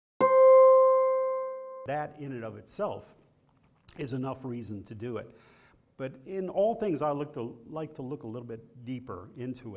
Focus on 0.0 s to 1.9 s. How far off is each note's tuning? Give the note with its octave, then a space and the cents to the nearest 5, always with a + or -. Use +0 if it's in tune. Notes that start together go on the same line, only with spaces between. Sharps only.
C5 +0